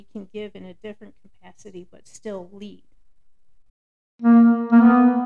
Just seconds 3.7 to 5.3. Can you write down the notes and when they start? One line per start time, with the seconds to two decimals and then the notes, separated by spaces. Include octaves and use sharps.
4.22 A#3
4.72 A#3
4.81 B3